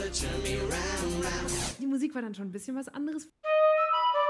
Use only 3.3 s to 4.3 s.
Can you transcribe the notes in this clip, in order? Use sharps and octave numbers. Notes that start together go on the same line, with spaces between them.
D#5
E6
B5
D5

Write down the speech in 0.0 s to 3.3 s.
Die Musik war dann schon ein bisschen was anderes.